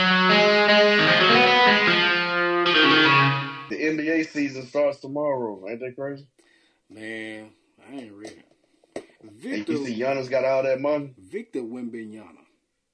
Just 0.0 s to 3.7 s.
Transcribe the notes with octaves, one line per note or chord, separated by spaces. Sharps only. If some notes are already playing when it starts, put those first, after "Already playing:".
Already playing: F#3
G#3
G#3
D#3
F3
F#3
A#3
B3
B3
G#3
F3
F3
D#3
C#3
D#3
C#3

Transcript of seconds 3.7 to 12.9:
The NBA season starts tomorrow. Ain't that crazy? Man, I ain't ready. And Victor, you see Giannis got all that money. Victor Wembanyama.